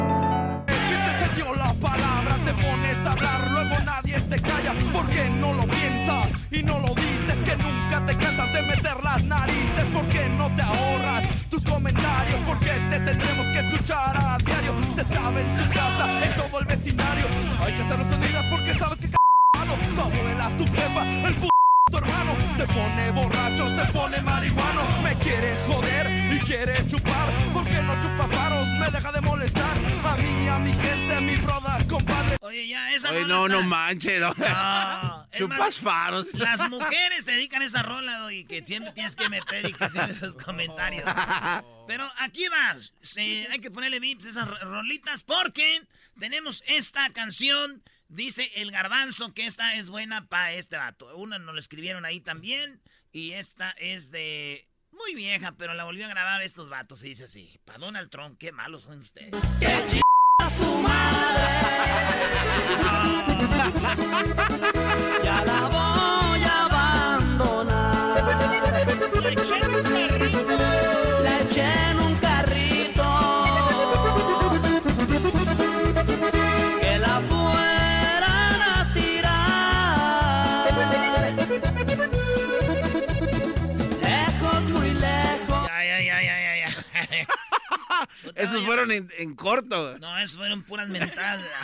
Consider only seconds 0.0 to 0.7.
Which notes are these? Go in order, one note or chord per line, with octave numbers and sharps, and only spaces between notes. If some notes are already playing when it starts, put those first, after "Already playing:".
Already playing: F1 F2 C#3 F3 A3
A5
A5
F#5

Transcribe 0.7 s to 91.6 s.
¿quién te cedió la palabra? Te pones a hablar, luego nadie te calla ¿Por qué no lo piensas y no lo dices? Que nunca te cansas de meter las narices ¿Por qué no te ahorras tus comentarios? ¿Por qué te tendremos que escuchar a diario? Se sabe en su en todo el vecindario Hay que estar escondidas porque sabes que tu abuela, tu jefa, el p tu hermano Se pone borracho, se pone marihuano Me quiere joder y quiere chupar ¿Por qué no chupa faros? Me deja de molestar A mí, a mi gente, a mi brother, compadre oye, ya, esa Oye, rola no, está- no manches. No. No, Chupas más, faros. Las mujeres te dedican esa rola y que siempre tienes que meter y que siempre esos comentarios. Pero aquí vas. Sí, hay que ponerle vips a esas ro- rolitas porque tenemos esta canción. Dice el garbanzo que esta es buena para este vato. Una nos lo escribieron ahí también. Y esta es de. Muy vieja, pero la volvió a grabar estos vatos. Y dice así: Para Donald Trump, qué malos son ustedes. Ya la voy a abandonar Le eché en un carrito. La eché en un carrito Esos fueron en, en corto. No, eso fueron puras mentadas.